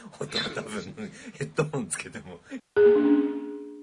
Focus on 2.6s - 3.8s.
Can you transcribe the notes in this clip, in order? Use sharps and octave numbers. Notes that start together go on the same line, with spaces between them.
G#4
A#3
D4
C#4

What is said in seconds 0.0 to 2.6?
音は多分ヘッドホンつけても